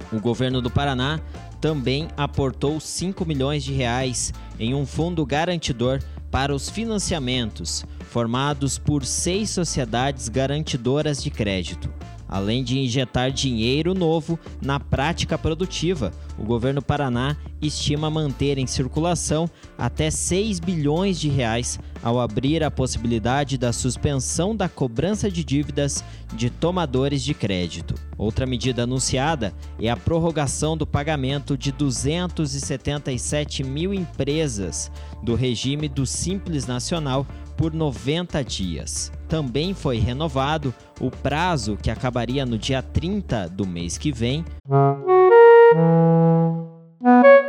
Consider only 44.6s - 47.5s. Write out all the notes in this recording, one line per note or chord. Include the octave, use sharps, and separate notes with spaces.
C#3
F#4
A#4
E3
B3
C#5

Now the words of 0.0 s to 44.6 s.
O governo do Paraná também aportou 5 milhões de reais em um fundo garantidor para os financiamentos, formados por seis sociedades garantidoras de crédito. Além de injetar dinheiro novo na prática produtiva, o governo Paraná estima manter em circulação até 6 bilhões de reais ao abrir a possibilidade da suspensão da cobrança de dívidas de tomadores de crédito. Outra medida anunciada é a prorrogação do pagamento de 277 mil empresas do regime do Simples Nacional por 90 dias. Também foi renovado o prazo que acabaria no dia 30 do mês que vem